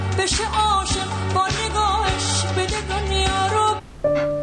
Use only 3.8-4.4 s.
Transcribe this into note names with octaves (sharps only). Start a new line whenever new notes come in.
D3 D5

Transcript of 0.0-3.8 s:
بشه عاشق با نگاهش بده دنیا رو